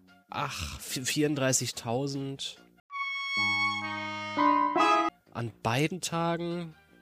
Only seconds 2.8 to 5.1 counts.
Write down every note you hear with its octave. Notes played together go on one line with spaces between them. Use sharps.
C#6
G#2
D#4
D4 B5 C6
E4 F4 G#4 E5